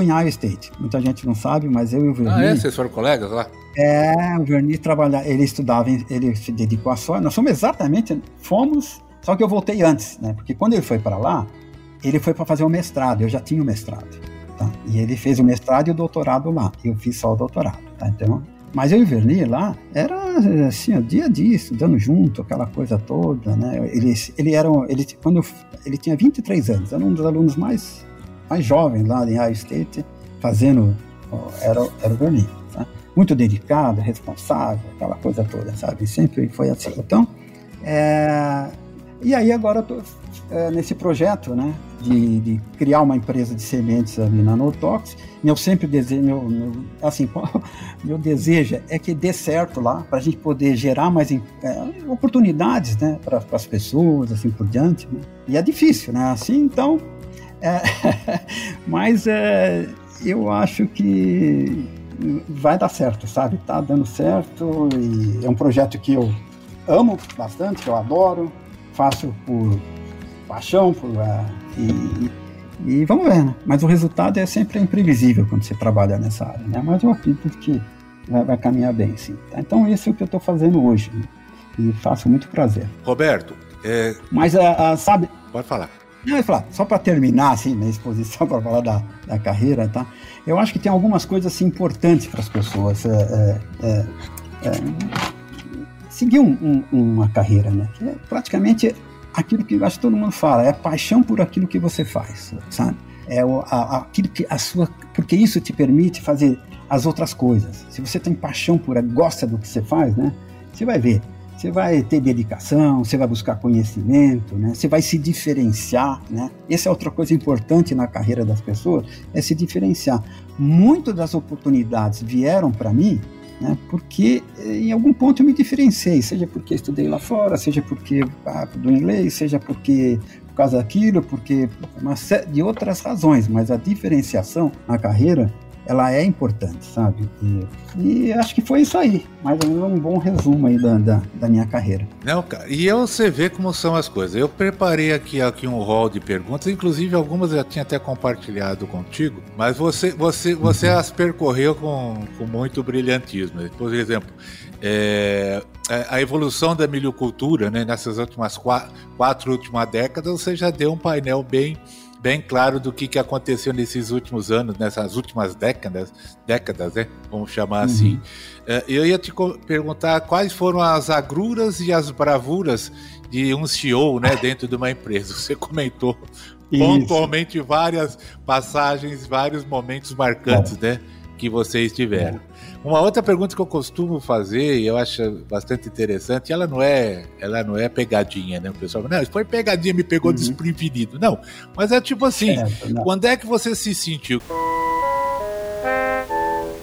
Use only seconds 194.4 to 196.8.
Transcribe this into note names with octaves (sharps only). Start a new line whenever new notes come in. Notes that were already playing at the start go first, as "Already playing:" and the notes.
E3 B5
C#4
G#3
C4
E2 A5